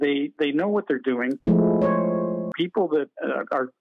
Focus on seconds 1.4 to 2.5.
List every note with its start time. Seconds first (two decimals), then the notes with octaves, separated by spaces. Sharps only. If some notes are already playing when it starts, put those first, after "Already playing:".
1.47 F3 G#3 A3 E4
1.82 C5 C#5